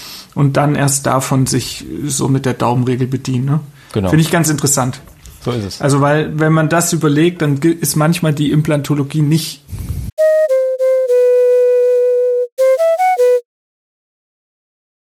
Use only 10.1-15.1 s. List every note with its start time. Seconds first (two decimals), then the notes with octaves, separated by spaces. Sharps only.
10.18 D#5
10.49 C5
10.79 C5
11.08 B4
12.59 C5
12.78 E5
12.98 F#5
13.18 B4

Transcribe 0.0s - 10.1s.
und dann erst davon sich so mit der Daumenregel bedienen. Ne? Genau. Finde ich ganz interessant. So ist es. Also, weil, wenn man das überlegt, dann ist manchmal die Implantologie nicht